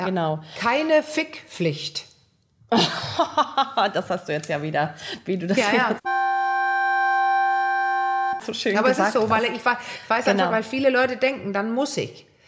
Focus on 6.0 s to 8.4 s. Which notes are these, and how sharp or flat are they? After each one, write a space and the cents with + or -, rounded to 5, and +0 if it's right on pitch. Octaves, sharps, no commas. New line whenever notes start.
F4 +25 G5 +0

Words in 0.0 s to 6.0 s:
genau. Keine Fickpflicht. das hast du jetzt ja wieder, wie du das Ja, ja.